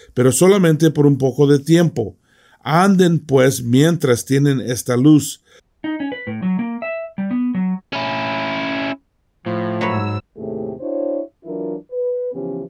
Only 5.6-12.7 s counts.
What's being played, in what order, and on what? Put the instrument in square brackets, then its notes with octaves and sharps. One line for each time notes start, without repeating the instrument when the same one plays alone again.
[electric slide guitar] D#4
C#4
B4
A2
F#3
A#3
E5
G3
B3
F#3
[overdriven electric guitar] C#4 E4
[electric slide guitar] A2 [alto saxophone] F3
[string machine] G#2 E6 [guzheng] F#3 B4 C#5
[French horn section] D#2 A2 C3 A3 G4 G#4
D4 E4 F#4 C5 C#5
E3 F#3 D4 E4 F4 A#4
B4
C#3 E3 F3 B3 C#4 G4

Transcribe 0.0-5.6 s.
pero solamente por un poco de tiempo. Anden pues mientras tienen esta luz,